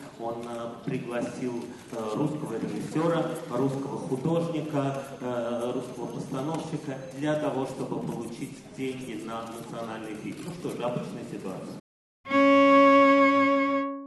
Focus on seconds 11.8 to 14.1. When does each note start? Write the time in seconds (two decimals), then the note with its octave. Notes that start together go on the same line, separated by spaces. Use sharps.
12.28 C#4 C#5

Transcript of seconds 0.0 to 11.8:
он э, пригласил э, русского режиссера, русского художника, русского постановщика для того, чтобы получить деньги на национальный фильм. Ну что же, обычная ситуация.